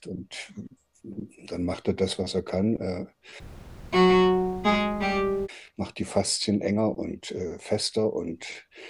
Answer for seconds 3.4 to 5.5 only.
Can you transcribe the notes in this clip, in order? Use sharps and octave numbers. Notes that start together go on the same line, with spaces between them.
F#3 F#4
G#3 G#4
G3 G4